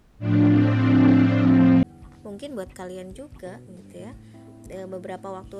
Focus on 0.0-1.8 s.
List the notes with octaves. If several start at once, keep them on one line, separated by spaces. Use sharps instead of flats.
A2 F3 D4
C4
D4
A2 F3 C4